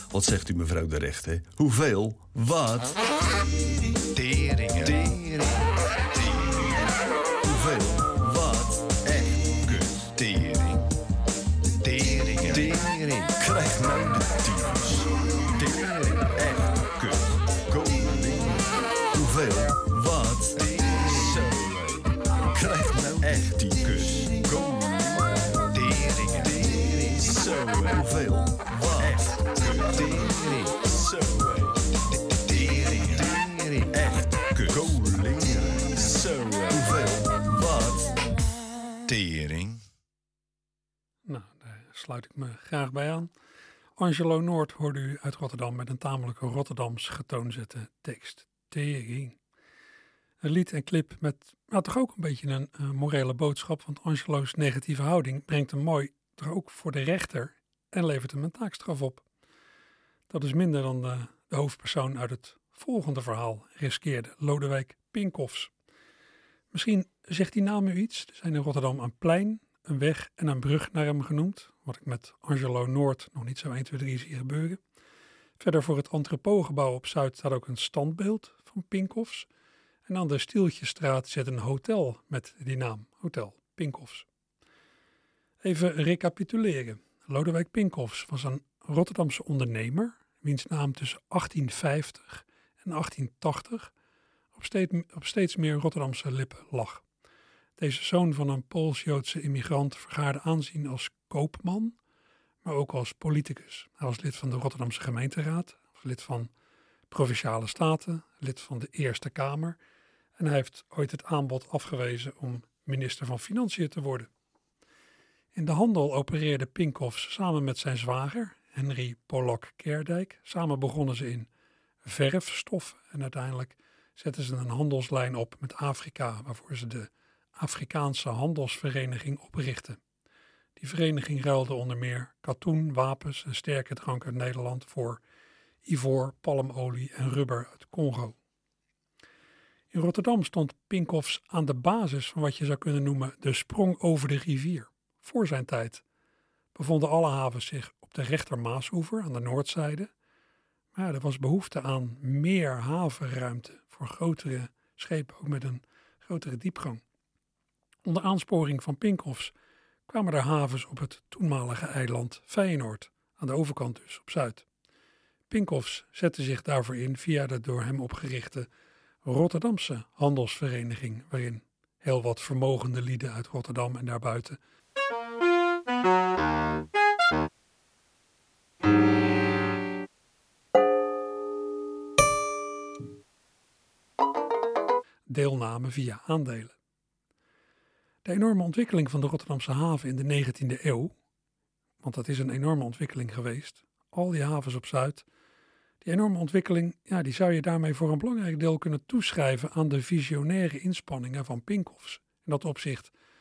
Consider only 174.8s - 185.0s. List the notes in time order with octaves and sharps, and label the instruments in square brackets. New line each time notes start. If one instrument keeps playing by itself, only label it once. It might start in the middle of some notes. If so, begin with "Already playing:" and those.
[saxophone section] C#5
A#3
F4
B3
F#3
D#2
G#4
F5
D#2
[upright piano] G#2 [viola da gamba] F#3 D4 G4
[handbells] D4 G#4 [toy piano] C5 F#5
[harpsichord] D5
[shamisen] C#3 A5 B5
E3 A#3 D4
G#3 A#4
A#3
E3 G#3 D5
G#3 B3 B4